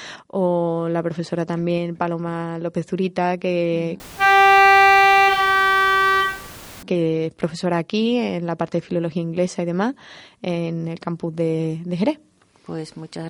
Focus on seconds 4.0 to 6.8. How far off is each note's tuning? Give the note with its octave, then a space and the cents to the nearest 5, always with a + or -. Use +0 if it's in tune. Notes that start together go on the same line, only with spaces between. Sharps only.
G4 +0
G4 -25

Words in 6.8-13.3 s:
que es profesora aquí en la parte de Filología Inglesa y demás, en el campus de, de Jerez. Pues muchas